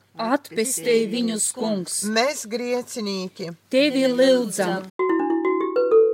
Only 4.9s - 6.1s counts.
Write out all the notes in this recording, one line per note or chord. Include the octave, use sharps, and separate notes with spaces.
F#4
E4
D4
E4
F#4
G4
B4
A4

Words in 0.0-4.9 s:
atpestēji viņus, kungs. mēs griecinīki, Tevi lūdzam,